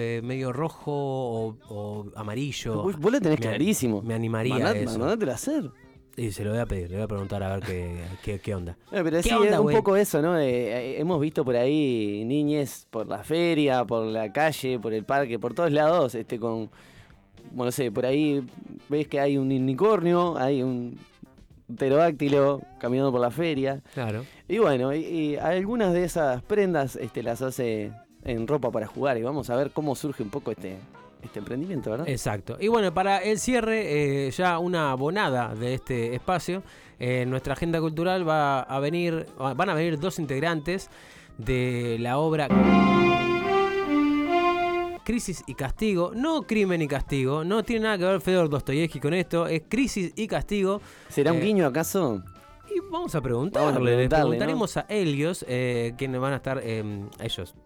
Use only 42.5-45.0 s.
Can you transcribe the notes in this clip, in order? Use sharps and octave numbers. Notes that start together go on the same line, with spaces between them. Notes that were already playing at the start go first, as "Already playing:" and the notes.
Already playing: D2 C3 G3
F4
G4
D4
F4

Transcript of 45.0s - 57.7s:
Crisis y Castigo, no Crimen y Castigo, no tiene nada que ver Fedor Dostoyevsky con esto, es Crisis y Castigo. ¿Será un Eh, guiño acaso? Y vamos a preguntarle, Vamos a preguntaremos a Helios, eh, quienes van a estar, eh, ellos,